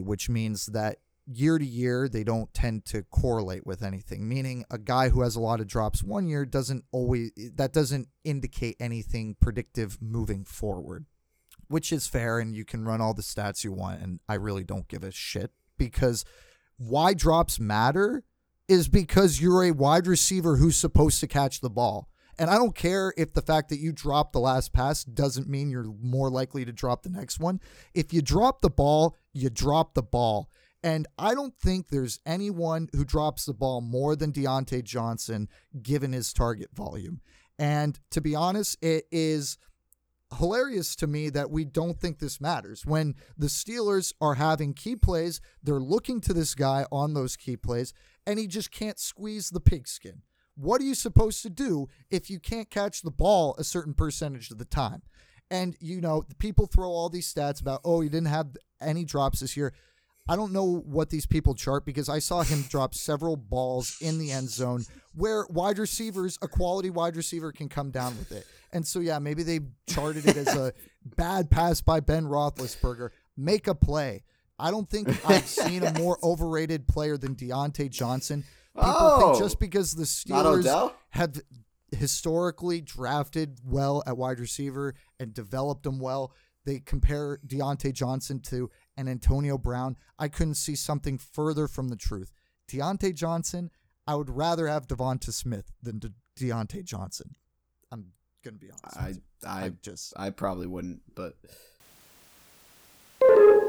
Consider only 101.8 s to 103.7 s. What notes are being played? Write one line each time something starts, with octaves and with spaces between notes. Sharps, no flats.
C5
A4
G#4